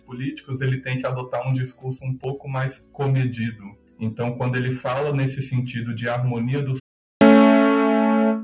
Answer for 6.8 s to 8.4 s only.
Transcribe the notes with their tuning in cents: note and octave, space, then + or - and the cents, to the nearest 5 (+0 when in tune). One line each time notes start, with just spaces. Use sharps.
A3 +0 C#4 +0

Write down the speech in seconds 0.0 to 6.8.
políticos ele tem que adotar um discurso um pouco mais comedido. Então, quando ele fala nesse sentido de harmonia dos